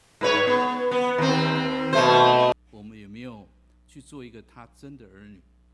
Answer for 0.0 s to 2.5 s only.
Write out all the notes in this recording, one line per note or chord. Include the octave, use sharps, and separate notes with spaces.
G#2 B4 C#5
B3
B3
D#2 C4
B2 A3 C5